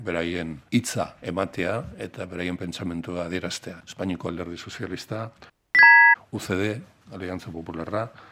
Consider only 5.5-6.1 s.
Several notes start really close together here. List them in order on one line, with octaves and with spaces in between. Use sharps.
B6 G#6 A#5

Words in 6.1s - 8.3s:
UCD, Alianza Popularra,